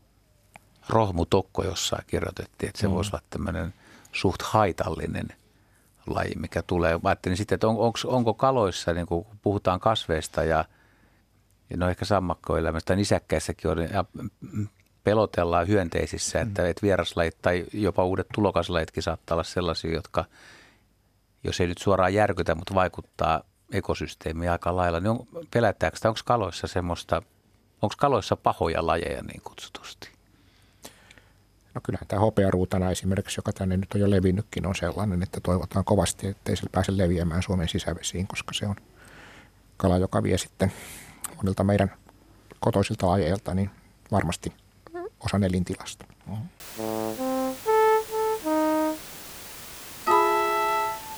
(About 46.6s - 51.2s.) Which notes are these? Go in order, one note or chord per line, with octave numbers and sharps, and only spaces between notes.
A2
C4
A4
A4
D#4
F4 G#4 E5 A5 B5 D#6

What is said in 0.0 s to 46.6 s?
Rohmutokko jossain kirjoitettiin, että se mm. voisi olla tämmöinen suht haitallinen– laji, mikä tulee. Mä ajattelin sitten, että on, onko, onko kaloissa, niin kun puhutaan kasveista ja, ja no ehkä sammakkoelämästä, nisäkkäissäkin on, ja pelotellaan hyönteisissä, että, mm. että vieraslajit tai jopa uudet tulokaslajitkin saattaa olla sellaisia, jotka, jos ei nyt suoraan järkytä, mutta vaikuttaa ekosysteemiin aika lailla, niin on, pelättääkö onko kaloissa semmoista, onko kaloissa pahoja lajeja niin kutsutusti? No kyllähän tämä hopearuutana esimerkiksi, joka tänne nyt on jo levinnytkin, on sellainen, että toivotaan kovasti, että ei se pääse leviämään Suomen sisävesiin, koska se on kala, joka vie sitten monilta meidän kotoisilta lajeilta niin varmasti osan elintilasta.